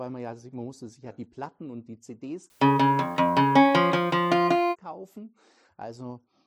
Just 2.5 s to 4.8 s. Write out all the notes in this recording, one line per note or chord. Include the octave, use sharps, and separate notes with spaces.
C#3
C#3
F2
F2
C#3
C#4
F3
F3
F3
F4
F4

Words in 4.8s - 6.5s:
kaufen. Also